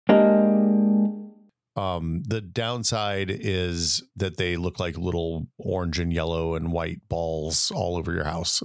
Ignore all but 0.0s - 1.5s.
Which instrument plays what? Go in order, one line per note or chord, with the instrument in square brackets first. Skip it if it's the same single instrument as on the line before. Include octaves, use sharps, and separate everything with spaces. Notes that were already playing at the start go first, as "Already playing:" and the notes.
[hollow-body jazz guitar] G#3 A#3 D4 G4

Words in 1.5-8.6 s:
Um, the downside is that they look like little orange and yellow and white balls all over your house.